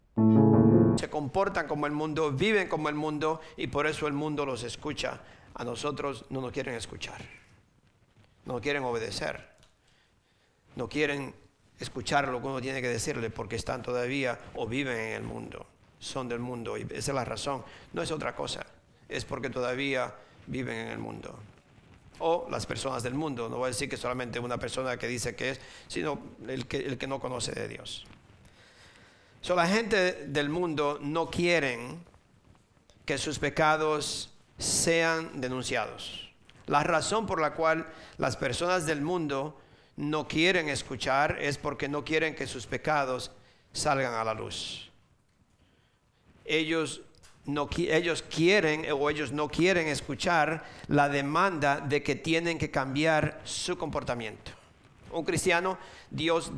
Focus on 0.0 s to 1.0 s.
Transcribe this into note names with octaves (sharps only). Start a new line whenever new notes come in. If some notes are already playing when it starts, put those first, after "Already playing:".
A2 A3
C#3
D#2
F3